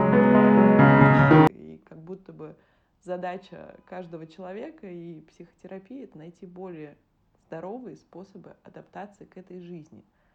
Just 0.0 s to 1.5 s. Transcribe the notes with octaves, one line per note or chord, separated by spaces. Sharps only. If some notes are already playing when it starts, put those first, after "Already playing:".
Already playing: C#3 F#3 G#3
B3
G#3
F#3
C#3
C#3
C#3
D#3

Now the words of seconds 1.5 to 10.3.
И как будто бы задача каждого человека и психотерапии— это найти более здоровые способы адаптации к этой жизни.